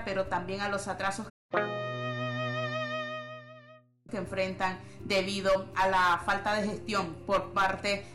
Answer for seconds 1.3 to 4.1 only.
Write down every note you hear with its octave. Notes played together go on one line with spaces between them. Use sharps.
B2 F3 G#3 D#5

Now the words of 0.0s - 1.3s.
pero también a los atrasos